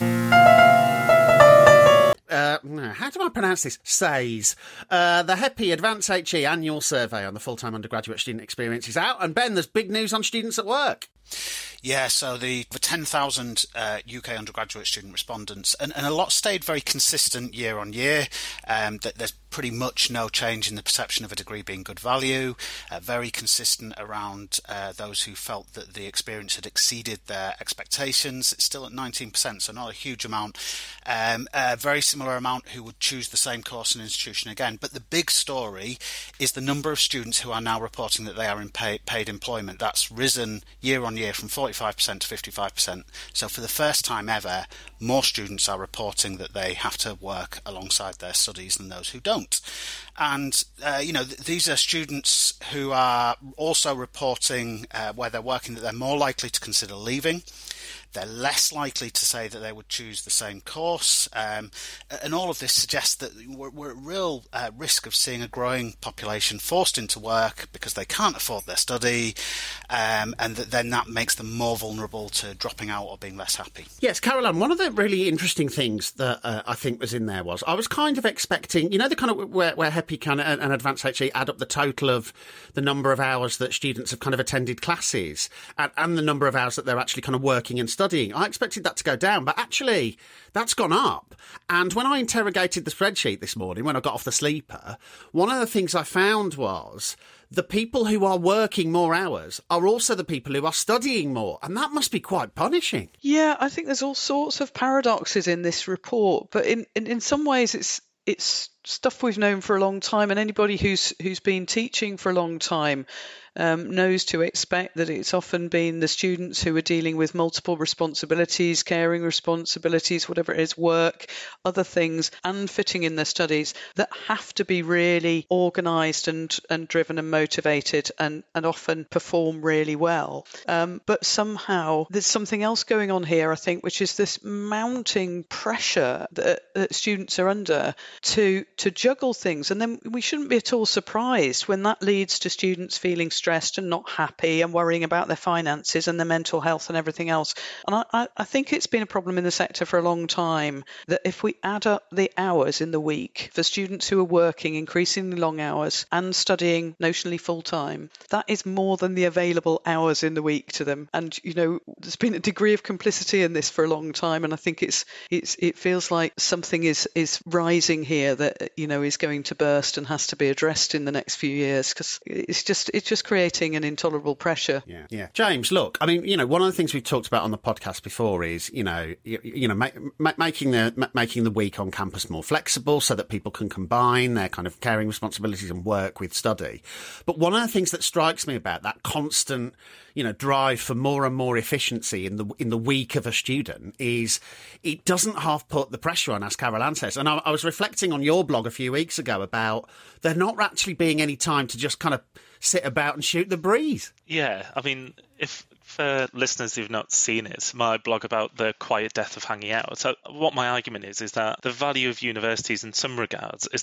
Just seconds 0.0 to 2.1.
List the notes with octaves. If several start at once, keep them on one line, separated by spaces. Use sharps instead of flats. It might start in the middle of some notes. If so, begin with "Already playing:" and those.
Already playing: A#2 F3
F5
E5
F5
E5
E5
D5
D#5
D5
C#5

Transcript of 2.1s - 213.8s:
uh, how do I pronounce this? SAYS. Uh, the HEPI Advance HE annual survey on the full time undergraduate student experience is out. And Ben, there's big news on students at work. Yeah, so the, the 10,000 uh, UK undergraduate student respondents, and, and a lot stayed very consistent year on year. Um, that there's pretty much no change in the perception of a degree being good value, uh, very consistent around uh, those who felt that the experience had exceeded their expectations. It's still at 19%, so not a huge amount. Um, a very similar amount who would choose the same course and institution again. But the big story is the number of students who are now reporting that they are in pay, paid employment. That's risen year on year from 45% to 55%. So for the first time ever, more students are reporting that they have to work alongside their studies than those who don't don't. And, uh, you know, th- these are students who are also reporting uh, where they're working that they're more likely to consider leaving. They're less likely to say that they would choose the same course. Um, and all of this suggests that we're, we're at real uh, risk of seeing a growing population forced into work because they can't afford their study, um, and that then that makes them more vulnerable to dropping out or being less happy. Yes, Carole-Anne, one of the really interesting things that uh, I think was in there was I was kind of expecting, you know, the kind of where, where HEPI can and Advance HE add up the total of the number of hours that students have kind of attended classes and, and the number of hours that they're actually kind of working and studying. I expected that to go down, but actually that's gone up. And when I interrogated the spreadsheet this morning, when I got off the sleeper, one of the things I found was the people who are working more hours are also the people who are studying more. And that must be quite punishing. Yeah, I think there's all sorts of paradoxes in this report, but in, in, in some ways it's, it's stuff we've known for a long time, and anybody who's who's been teaching for a long time um, knows to expect that it's often been the students who are dealing with multiple responsibilities, caring responsibilities, whatever it is, work, other things, and fitting in their studies that have to be really organised and, and driven and motivated and, and often perform really well. Um, but somehow there's something else going on here, I think, which is this mounting pressure that, that students are under to to juggle things. And then we shouldn't be at all surprised when that leads to students feeling stressed and not happy and worrying about their finances and their mental health and everything else. And I, I think it's been a problem in the sector for a long time that if we add up the hours in the week for students who are working increasingly long hours and studying notionally full time, that is more than the available hours in the week to them. And you know, there's been a degree of complicity in this for a long time, and I think it's it's it feels like something is is rising here that you know is going to burst and has to be addressed in the next few years because it's just it's just creating an intolerable pressure. Yeah, yeah. James, look, I mean, you know, one of the things we've talked about on the podcast before is, you know, you, you know, ma- ma- making the ma- making the week on campus more flexible so that people can combine their kind of caring responsibilities and work with study. But one of the things that strikes me about that constant, you know, drive for more and more efficiency in the in the week of a student is it doesn't half put the pressure on, as Carole-Anne says. And I, I was reflecting on your blog a few weeks ago about there not actually being any time to just kind of sit about and shoot the breeze. Yeah, I mean, if for listeners who've not seen it, my blog about the quiet death of hanging out. So, what my argument is is that the value of universities, in some regards, is